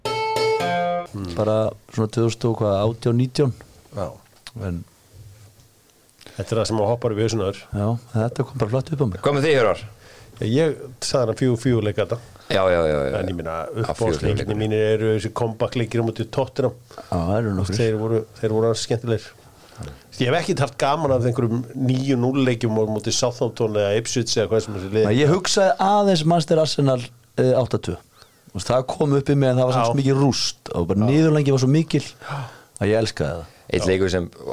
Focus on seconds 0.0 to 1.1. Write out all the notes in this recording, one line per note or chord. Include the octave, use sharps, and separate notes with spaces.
A4
A4
F3